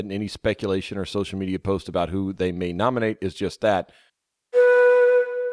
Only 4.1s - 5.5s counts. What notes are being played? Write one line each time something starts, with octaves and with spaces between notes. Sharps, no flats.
B4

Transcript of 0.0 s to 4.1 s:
And any speculation or social media post about who they may nominate is just that